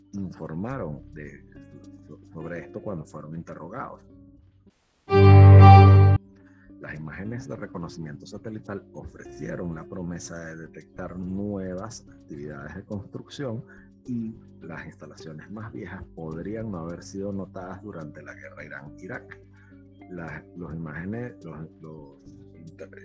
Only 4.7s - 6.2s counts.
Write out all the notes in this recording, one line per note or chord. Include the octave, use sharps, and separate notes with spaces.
G2 D3 G4
G4